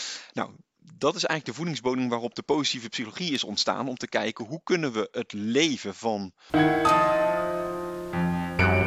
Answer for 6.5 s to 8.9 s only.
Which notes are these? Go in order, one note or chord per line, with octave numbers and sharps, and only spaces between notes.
D#3 E4 F#5 G#6
F3 D#4 A5 D#6
F2
C2 F#2 F#6 C#7 D7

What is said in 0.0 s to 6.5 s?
Nou, dat is eigenlijk de voedingsbodem waarop de positieve psychologie is ontstaan. Om te kijken hoe kunnen we het leven van